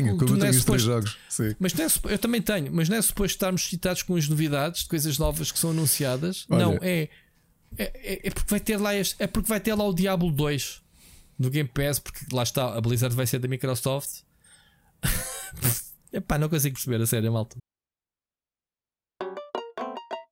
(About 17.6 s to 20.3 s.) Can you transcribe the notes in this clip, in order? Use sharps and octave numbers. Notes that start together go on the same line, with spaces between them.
F#3 G3 C#4
D5
A#4 A#5
A3 B3 C4
A#5
E5 A#5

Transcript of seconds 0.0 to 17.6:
tenho, como eu tenho é suposto, três jogos. Sim. Mas é, eu também tenho, mas não é suposto estarmos excitados com as novidades de coisas novas que são anunciadas. Olha, não, é, é, é, porque vai ter lá este, é porque vai ter lá o Diablo 2 no Game Pass, porque lá está, a Blizzard vai ser da Microsoft. Epá, não consigo perceber a sério, malta.